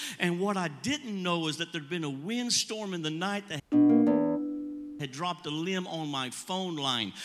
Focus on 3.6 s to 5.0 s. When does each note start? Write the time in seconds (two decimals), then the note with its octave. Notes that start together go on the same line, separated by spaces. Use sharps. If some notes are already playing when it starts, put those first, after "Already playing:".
3.72 B2 D4
3.89 A#3
4.07 E2